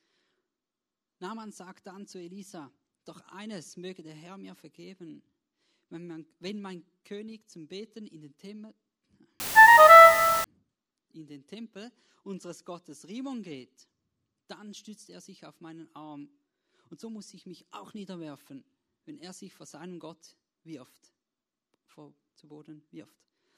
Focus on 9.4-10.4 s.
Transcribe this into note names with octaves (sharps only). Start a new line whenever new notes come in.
A5
A#5
D#5
E5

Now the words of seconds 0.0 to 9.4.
Naaman sagt dann zu Elisa, doch eines möge der Herr mir vergeben. Wenn, man, wenn mein König zum Beten in den, Tempel,